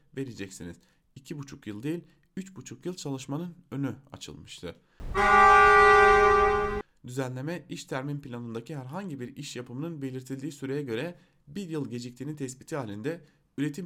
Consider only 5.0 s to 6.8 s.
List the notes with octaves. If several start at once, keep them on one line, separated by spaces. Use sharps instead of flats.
G#3 G4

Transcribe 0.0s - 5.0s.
vereceksiniz. 2,5 yıl değil 3,5 yıl çalışmanın önü açılmıştı.